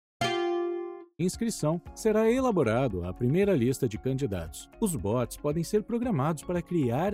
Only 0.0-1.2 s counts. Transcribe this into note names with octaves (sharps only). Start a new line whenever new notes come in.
F4 G4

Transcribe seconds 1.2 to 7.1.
inscrição, será elaborado a primeira lista de candidatos. Os bots podem ser programados para criar